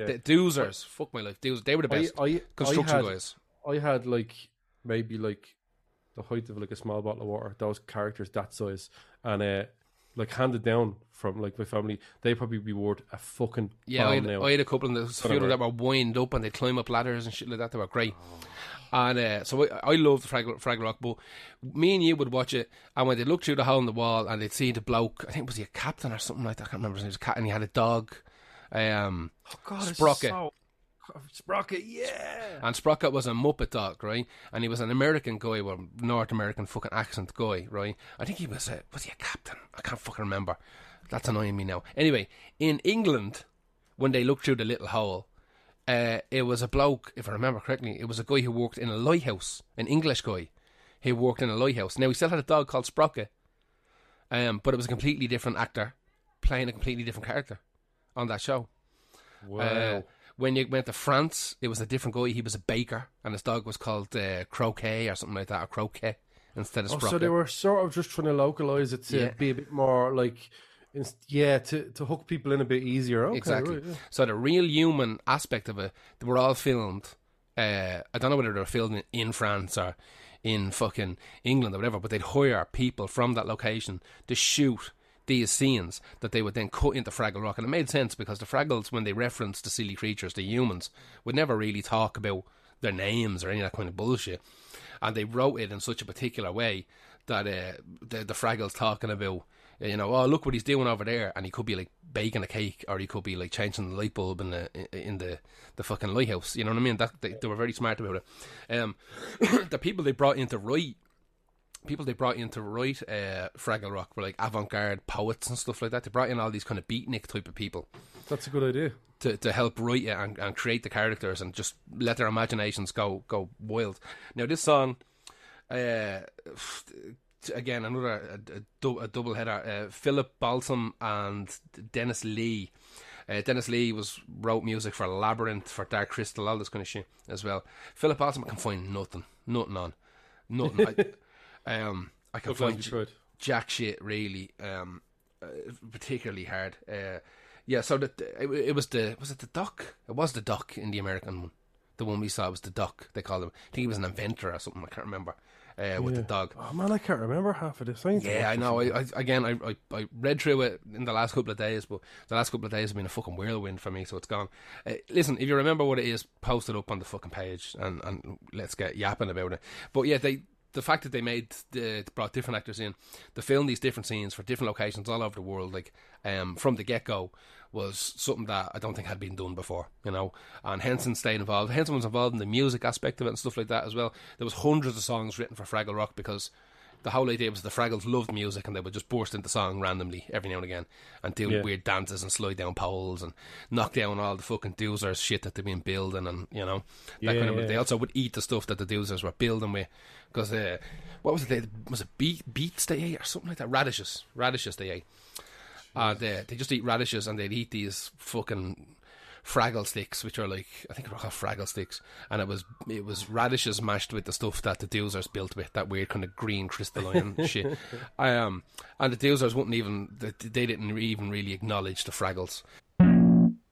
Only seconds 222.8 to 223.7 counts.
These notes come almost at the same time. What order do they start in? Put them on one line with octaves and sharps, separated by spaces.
F3 C#4 A#3